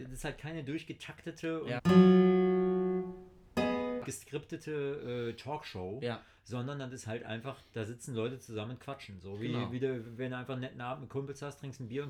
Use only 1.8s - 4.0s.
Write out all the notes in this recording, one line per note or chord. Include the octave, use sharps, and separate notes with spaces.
F3 F#3
B3 G#4 D#5